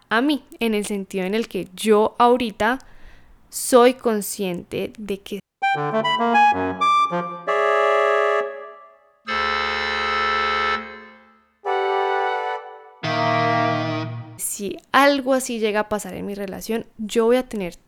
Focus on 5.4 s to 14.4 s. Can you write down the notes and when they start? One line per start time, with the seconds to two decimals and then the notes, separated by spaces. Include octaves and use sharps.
5.63 G5
5.75 D3
5.92 A3
6.04 B5
6.19 A#3
6.34 G#5
6.53 F#2
6.81 D6
7.11 F3
7.47 G#4 C#5 D5 E5
9.27 D2 G#4 A4 C5 E6 A6
11.66 G4 A4 B4 D5 F#5
13.04 A#2 D#3 A#3 E5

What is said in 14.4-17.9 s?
si algo así llega a pasar en mi relación, yo voy a tener